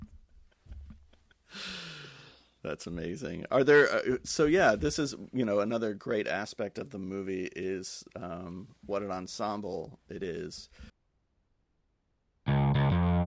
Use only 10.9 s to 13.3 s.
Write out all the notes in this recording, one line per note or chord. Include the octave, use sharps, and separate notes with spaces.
C#2
C#2
F2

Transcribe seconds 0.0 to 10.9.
That's amazing. Are there uh, so yeah, this is, you know, another great aspect of the movie is um, what an ensemble it is